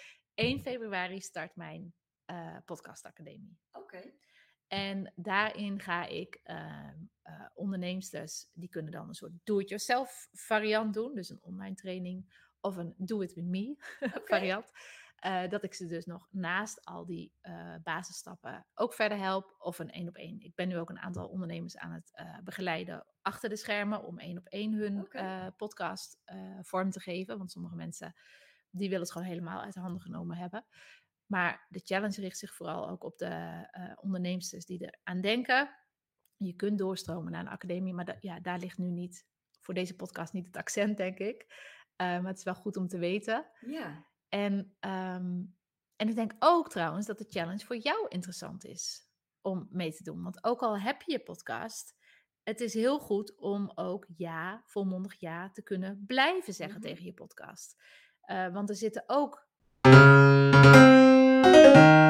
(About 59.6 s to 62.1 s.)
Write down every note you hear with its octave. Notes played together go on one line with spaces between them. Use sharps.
C3
C#3
C#3
C#3
C4
F#4
D#4
C#4
D#3